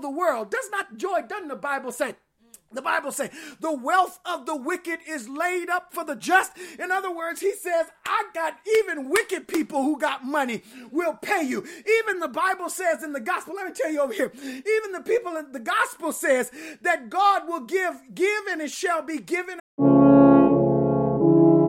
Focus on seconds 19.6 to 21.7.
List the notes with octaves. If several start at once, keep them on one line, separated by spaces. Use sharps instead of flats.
C#2 C#3 F3 A3 C#4
C#2 C#3 F3 A3 C#4
D3 F3 G#3 C#4 E4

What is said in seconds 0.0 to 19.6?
the world. Does not joy, doesn't the Bible say? The Bible says the wealth of the wicked is laid up for the just. In other words, he says, I got even wicked people who got money will pay you. Even the Bible says in the gospel, let me tell you over here, even the people in the gospel says that God will give, give and it shall be given